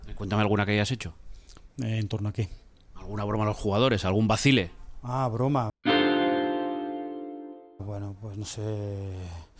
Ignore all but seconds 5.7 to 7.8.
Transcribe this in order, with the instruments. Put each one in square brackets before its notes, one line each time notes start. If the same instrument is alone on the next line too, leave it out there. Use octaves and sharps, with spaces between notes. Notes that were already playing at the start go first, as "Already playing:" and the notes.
[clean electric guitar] D4 D#4 F4 G4 A4 C5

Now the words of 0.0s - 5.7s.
Cuéntame alguna que hayas hecho. Eh, ¿En torno a qué? ¿Alguna broma a los jugadores? ¿Algún vacile? Ah, broma.